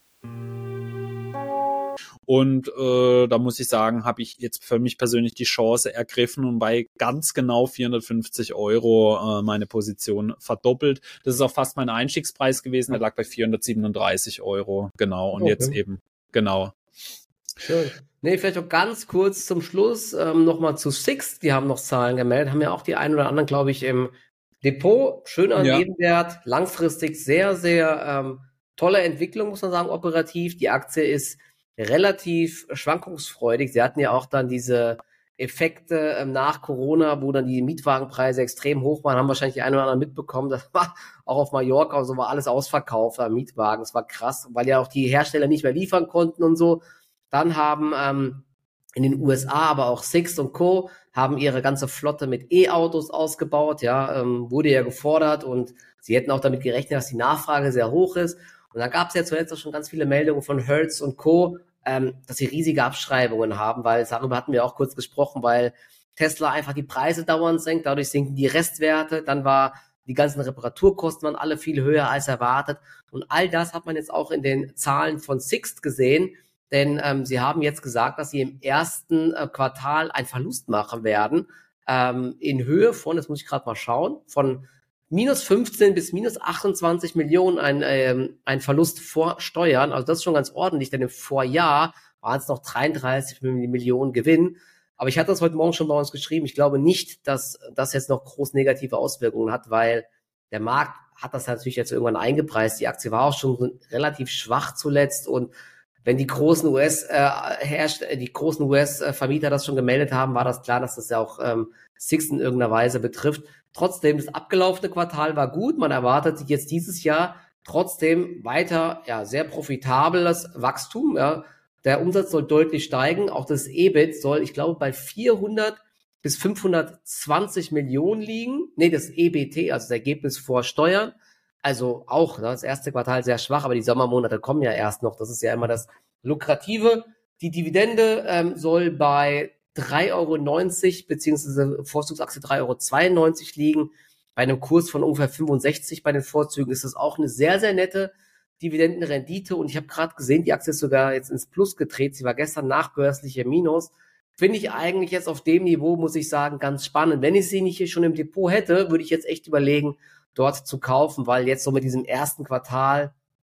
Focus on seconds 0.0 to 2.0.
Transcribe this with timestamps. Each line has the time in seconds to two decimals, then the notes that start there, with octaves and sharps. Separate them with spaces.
0.24 A#2 G4
1.34 C#4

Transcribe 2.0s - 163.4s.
Und äh, da muss ich sagen, habe ich jetzt für mich persönlich die Chance ergriffen und bei ganz genau 450 Euro äh, meine Position verdoppelt. Das ist auch fast mein Einstiegspreis gewesen. Der lag bei 437 Euro. Genau. Und okay. jetzt eben, genau. Schön. Nee, vielleicht auch ganz kurz zum Schluss ähm, nochmal zu Six. Die haben noch Zahlen gemeldet, haben ja auch die ein oder anderen, glaube ich, im Depot. Schöner ja. Nebenwert, langfristig sehr, sehr ähm, tolle Entwicklung, muss man sagen, operativ. Die Aktie ist relativ schwankungsfreudig. Sie hatten ja auch dann diese Effekte ähm, nach Corona, wo dann die Mietwagenpreise extrem hoch waren, haben wahrscheinlich die einen oder anderen mitbekommen. Das war auch auf Mallorca und so war alles ausverkauft am Mietwagen. Das war krass, weil ja auch die Hersteller nicht mehr liefern konnten und so. Dann haben ähm, in den USA, aber auch Six und Co. haben ihre ganze Flotte mit E-Autos ausgebaut, ja, ähm, wurde ja gefordert und sie hätten auch damit gerechnet, dass die Nachfrage sehr hoch ist. Und dann gab es ja zuletzt auch schon ganz viele Meldungen von Hertz und Co., ähm, dass sie riesige Abschreibungen haben, weil darüber hatten wir auch kurz gesprochen, weil Tesla einfach die Preise dauernd senkt, dadurch sinken die Restwerte, dann war die ganzen Reparaturkosten waren alle viel höher als erwartet und all das hat man jetzt auch in den Zahlen von Sixt gesehen, denn ähm, sie haben jetzt gesagt, dass sie im ersten äh, Quartal einen Verlust machen werden ähm, in Höhe von, das muss ich gerade mal schauen, von minus 15 bis minus 28 Millionen ein, ähm, ein Verlust vor Steuern. Also das ist schon ganz ordentlich, denn im Vorjahr waren es noch 33 Millionen Gewinn. Aber ich hatte das heute Morgen schon bei uns geschrieben. Ich glaube nicht, dass das jetzt noch groß negative Auswirkungen hat, weil der Markt hat das natürlich jetzt irgendwann eingepreist. Die Aktie war auch schon relativ schwach zuletzt und wenn die großen US äh, herrscht, die großen US Vermieter das schon gemeldet haben, war das klar, dass das ja auch ähm, Six in irgendeiner Weise betrifft. Trotzdem, das abgelaufene Quartal war gut. Man erwartet jetzt dieses Jahr trotzdem weiter ja, sehr profitables Wachstum. Ja. Der Umsatz soll deutlich steigen. Auch das EBIT soll, ich glaube, bei 400 bis 520 Millionen liegen. Nee, das EBT, also das Ergebnis vor Steuern. Also auch ne, das erste Quartal sehr schwach, aber die Sommermonate kommen ja erst noch. Das ist ja immer das Lukrative. Die Dividende ähm, soll bei 3,90 Euro beziehungsweise Vorzugsachse 3,92 Euro liegen. Bei einem Kurs von ungefähr 65 bei den Vorzügen ist das auch eine sehr, sehr nette Dividendenrendite. Und ich habe gerade gesehen, die Aktie ist sogar jetzt ins Plus gedreht. Sie war gestern nachbörslich im Minus. Finde ich eigentlich jetzt auf dem Niveau, muss ich sagen, ganz spannend. Wenn ich sie nicht hier schon im Depot hätte, würde ich jetzt echt überlegen, dort zu kaufen, weil jetzt so mit diesem ersten Quartal